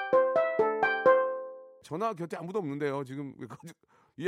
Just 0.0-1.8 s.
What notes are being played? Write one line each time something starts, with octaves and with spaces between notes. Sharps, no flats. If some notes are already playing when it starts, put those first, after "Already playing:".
Already playing: G5
C5
E5
A4
G5
C5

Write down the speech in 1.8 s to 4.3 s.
전화 곁에 아무도 없는데요. 지금 이